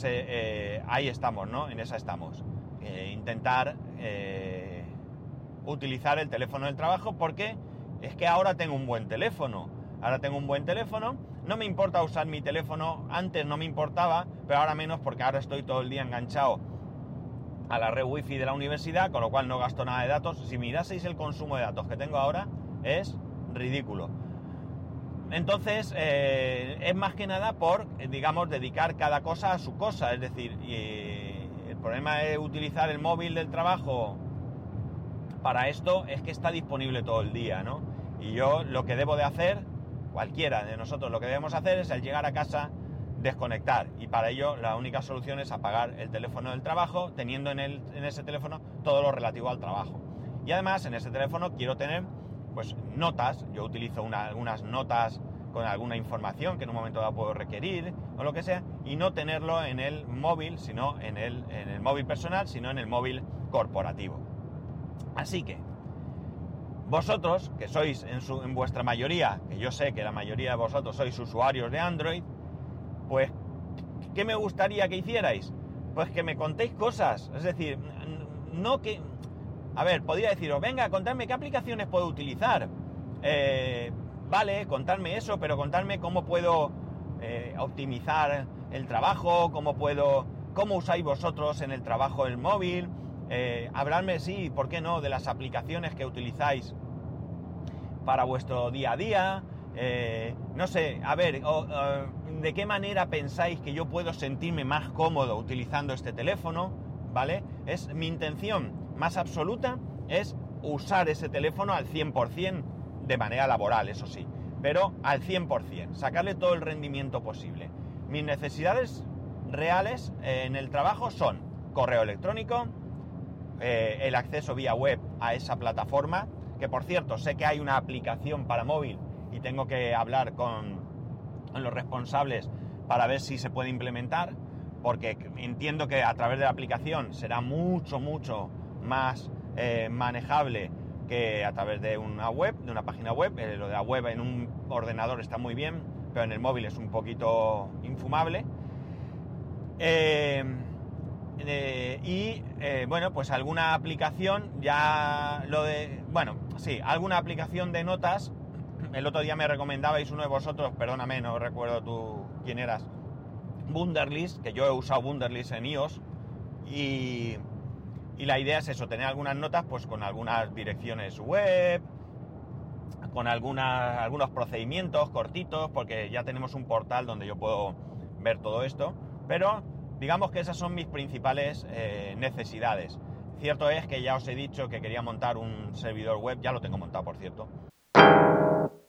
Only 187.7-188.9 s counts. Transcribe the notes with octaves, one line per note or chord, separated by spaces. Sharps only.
C#2 G2 D#3 E3 G#3 G5